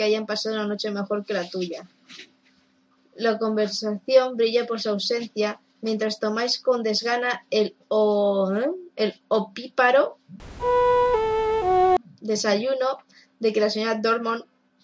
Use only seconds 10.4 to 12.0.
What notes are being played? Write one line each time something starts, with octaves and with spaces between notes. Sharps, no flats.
B4
A4
F#4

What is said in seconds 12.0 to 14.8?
desayuno de que la señora Dormont